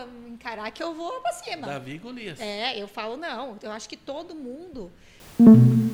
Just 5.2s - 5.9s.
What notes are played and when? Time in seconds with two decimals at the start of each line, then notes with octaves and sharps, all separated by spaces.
5.40 A#3
5.47 A3
5.54 B2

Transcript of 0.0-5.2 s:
encarar que eu vou para cima. Davi Golias. É, eu falo, não. Eu acho que todo mundo